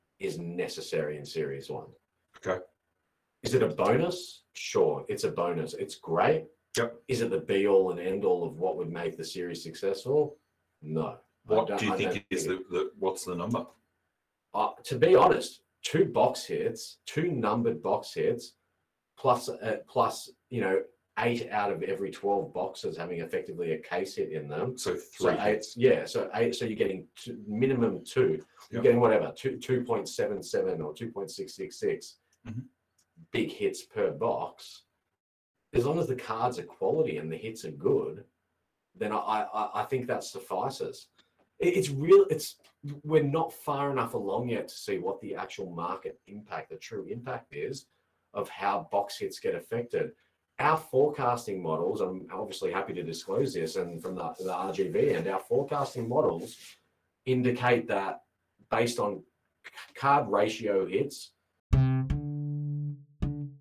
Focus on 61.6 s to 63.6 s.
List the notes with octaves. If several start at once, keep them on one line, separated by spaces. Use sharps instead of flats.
C3
D3
D3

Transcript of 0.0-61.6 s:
is necessary in Series 1. Okay. Is it a bonus? Sure, it's a bonus. It's great. Yep. Is it the be all and end all of what would make the series successful? No. What don't- you I think is think the, the what's the number? uh, to be honest, two box hits, two numbered box hits, plus uh, plus you know eight out of every 12 boxes having effectively a case hit in them. So So eight, yeah, so eight, so you're getting two, minimum two. You're Yep. getting whatever two two point seven seven or two point six six six Mhm. big hits per box. As long as the cards are quality and the hits are good, then I I, I think that suffices. It- It's real. It's we're not far enough along yet to see what the actual market impact, the true impact is of how box hits get affected. Our forecasting models, I'm obviously happy to disclose this, and from the, the RGV end, our forecasting models indicate that based on card ratio hits